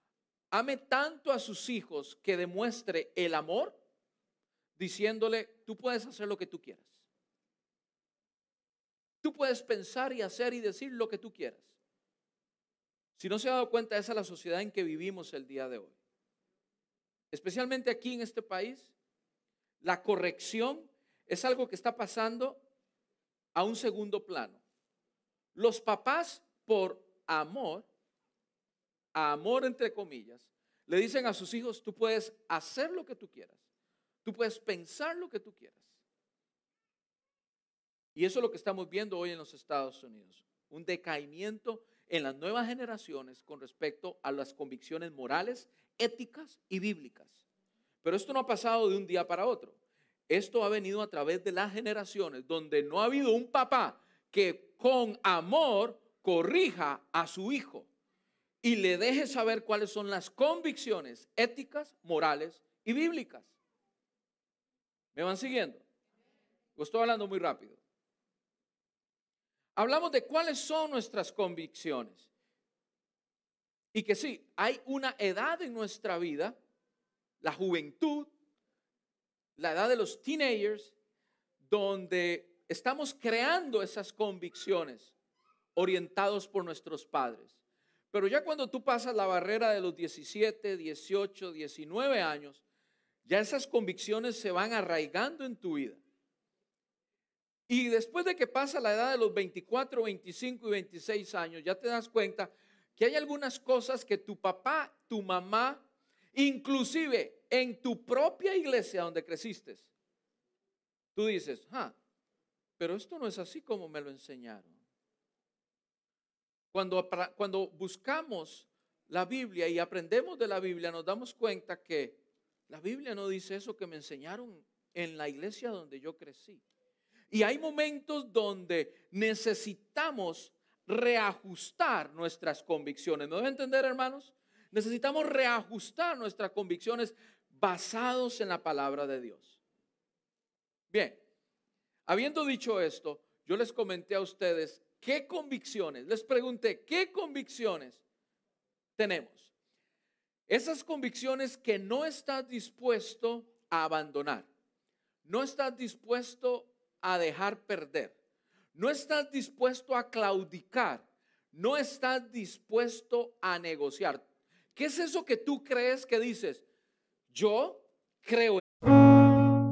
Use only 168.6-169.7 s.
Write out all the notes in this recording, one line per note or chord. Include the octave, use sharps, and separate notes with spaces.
A#2 C#4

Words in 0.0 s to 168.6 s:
ame tanto a sus hijos que demuestre el amor diciéndole, tú puedes hacer lo que tú quieras. Tú puedes pensar y hacer y decir lo que tú quieras. Si no se ha dado cuenta, esa es la sociedad en que vivimos el día de hoy. Especialmente aquí en este país, la corrección es algo que está pasando a un segundo plano. Los papás, por amor, amor entre comillas, le dicen a sus hijos, tú puedes hacer lo que tú quieras, tú puedes pensar lo que tú quieras. Y eso es lo que estamos viendo hoy en los Estados Unidos, un decaimiento en las nuevas generaciones con respecto a las convicciones morales, éticas y bíblicas. Pero esto no ha pasado de un día para otro. Esto ha venido a través de las generaciones donde no ha habido un papá que con amor corrija a su hijo y le deje saber cuáles son las convicciones éticas, morales y bíblicas. ¿Me van siguiendo? Estoy hablando muy rápido. Hablamos de cuáles son nuestras convicciones. Y que sí, hay una edad en nuestra vida, la juventud, la edad de los teenagers, donde estamos creando esas convicciones orientados por nuestros padres. Pero ya cuando tú pasas la barrera de los 17, 18, 19 años, ya esas convicciones se van arraigando en tu vida. Y después de que pasa la edad de los 24, 25 y 26 años, ya te das cuenta que hay algunas cosas que tu papá, tu mamá, inclusive en tu propia iglesia donde creciste, tú dices, ah, pero esto no es así como me lo enseñaron. Cuando, cuando buscamos la Biblia y aprendemos de la Biblia, nos damos cuenta que la Biblia no dice eso que me enseñaron en la iglesia donde yo crecí. Y hay momentos donde necesitamos reajustar nuestras convicciones. ¿Me deben entender, hermanos? Necesitamos reajustar nuestras convicciones basados en la palabra de Dios. Bien, habiendo dicho esto, yo les comenté a ustedes qué convicciones, les pregunté, ¿qué convicciones tenemos? Esas convicciones que no estás dispuesto a abandonar, no estás dispuesto a dejar perder. No estás dispuesto a claudicar. No estás dispuesto a negociar. ¿Qué es eso que tú crees que dices? Yo creo